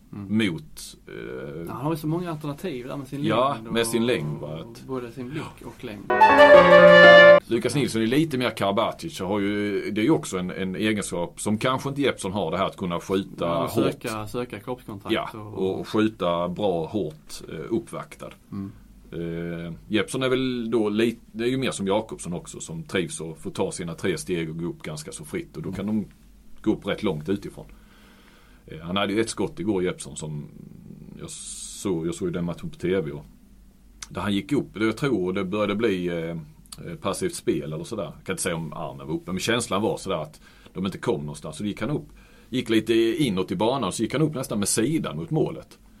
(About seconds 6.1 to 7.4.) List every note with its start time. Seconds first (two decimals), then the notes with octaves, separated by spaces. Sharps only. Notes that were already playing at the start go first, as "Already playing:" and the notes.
Already playing: G#3 F#4 B4
6.20 A5
6.29 C#4
6.37 D5
6.53 F3 C#5
6.70 D5
6.78 F3
6.86 D5
7.03 F4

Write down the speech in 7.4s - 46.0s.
Lukas Nilsson är lite mer Karabatic. Har ju, det är ju också en, en egenskap som kanske inte Jeppsson har. Det här att kunna skjuta Ja, hårt. söka, söka kroppskontakt. Ja, och skjuta bra hårt eh, uppvaktad. Mm. Eh, Jeppsson är väl då lite, det är ju mer som Jakobsson också som trivs och får ta sina tre steg och gå upp ganska så fritt. Och då kan de gå upp rätt långt utifrån. Eh, han hade ju ett skott igår Jeppsson som jag såg, jag såg den matchen på TV. Och, där han gick upp, jag tror det började bli eh, eh, passivt spel eller sådär. Jag kan inte säga om armen var uppe men känslan var sådär att de inte kom någonstans. Så gick han upp. Gick lite inåt i banan och så gick han upp nästan med sidan mot målet.